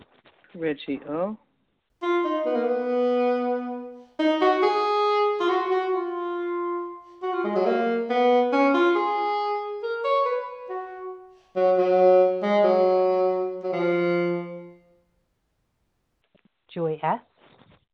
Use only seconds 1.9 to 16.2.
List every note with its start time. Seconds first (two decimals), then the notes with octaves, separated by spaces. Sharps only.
2.02 F4
2.24 D#4
2.46 B3
2.55 A#3
2.64 B3
4.19 D#4
4.41 F#4
4.63 G#4
5.40 F4
5.49 F#4
5.71 F#4
5.92 F4
7.22 F#4
7.33 F4
7.44 G#3
7.56 F#3
7.66 A#3
8.10 B3
8.52 C#4
8.74 F4
8.96 G#4
9.83 A#4
10.04 C#5
10.25 B4
10.69 F#4
11.56 F#3
11.78 F#3
12.42 G#3
12.64 F#3
13.63 F#3
13.73 F3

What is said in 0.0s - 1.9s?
Reggie O.